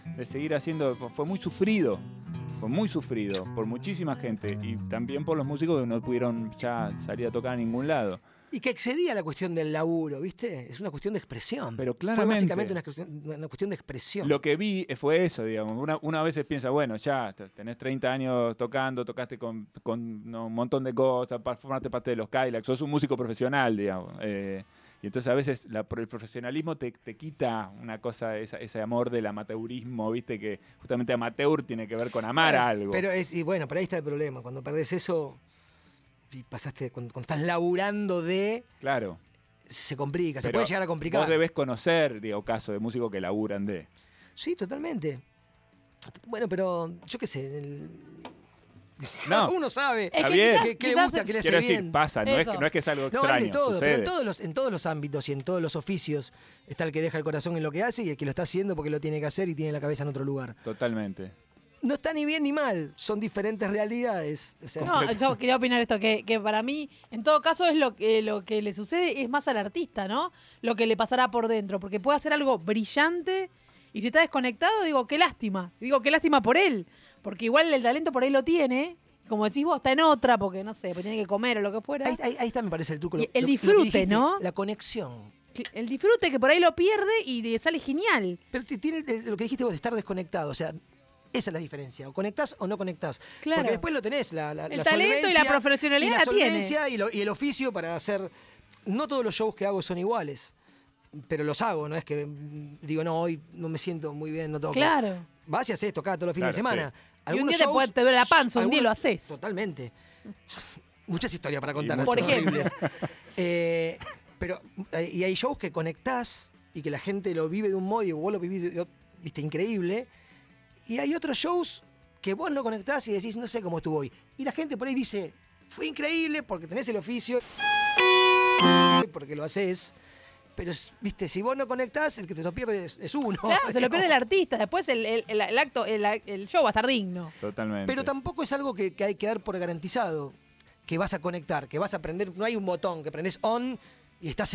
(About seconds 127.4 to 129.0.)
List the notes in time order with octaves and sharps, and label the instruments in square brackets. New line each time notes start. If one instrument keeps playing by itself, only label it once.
[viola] G#5
[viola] F#4 [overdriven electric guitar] B4
[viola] F3 C4 [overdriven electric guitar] C6